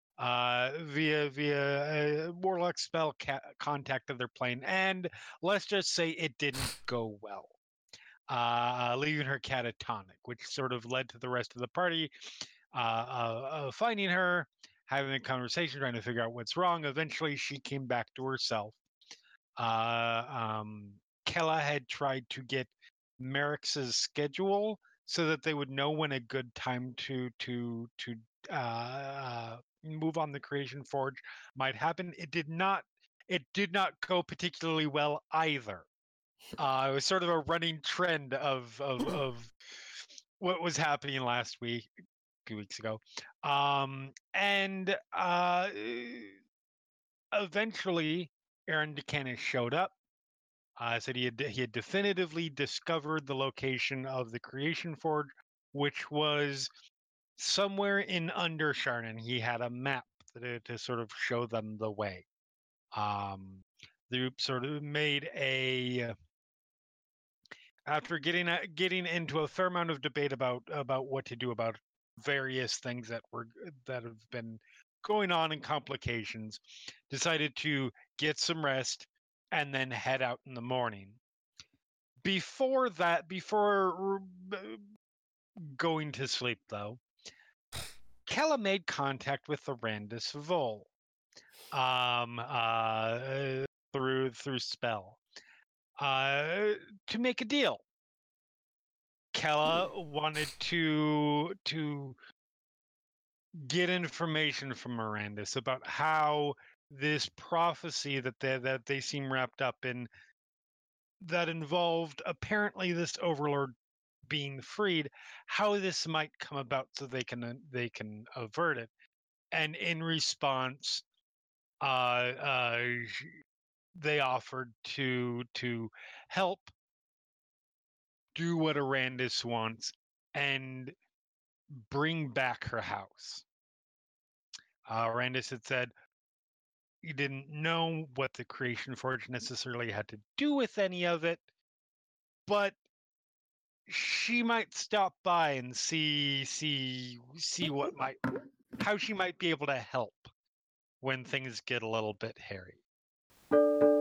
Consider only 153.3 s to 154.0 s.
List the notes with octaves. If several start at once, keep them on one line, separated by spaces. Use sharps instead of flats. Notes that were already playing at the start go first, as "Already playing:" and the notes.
D4 A4 D5
D4 A4 D5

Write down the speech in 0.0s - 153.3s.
uh, via via a warlock spell ca- of their plane, and let's just say it didn't go well, uh, leaving her catatonic, which sort of led to the rest of the party uh, uh, uh, finding her, having a conversation, trying to figure out what's wrong. Eventually, she came back to herself. Uh, um, Kella had tried to get Merrix's schedule so that they would know when a good time to to to uh, uh, move on the creation forge might happen. It did not. It did not go particularly well either. Uh, it was sort of a running trend of of, of what was happening last week, a few weeks ago, um, and uh, eventually Aaron d'Cannith showed up. Uh, said he had he had definitively discovered the location of the creation forge, which was somewhere in Undersharn. And he had a map to, to sort of show them the way. Um, the group sort of made a after getting a, getting into a fair amount of debate about about what to do about various things that were that have been going on and complications decided to get some rest and then head out in the morning. Before that before uh, going to sleep though Kella made contact with Erandis Vol um uh through through spell uh to make a deal. Kella wanted to to get information from Mirandus about how this prophecy that they that they seem wrapped up in that involved apparently this overlord being freed how this might come about so they can uh, they can avert it. And in response uh uh they offered to to help do what Erandis wants and bring back her house. Uh, Erandis had said he didn't know what the creation forge necessarily had to do with any of it, but she might stop by and see see see what might how she might be able to help when things get a little bit hairy.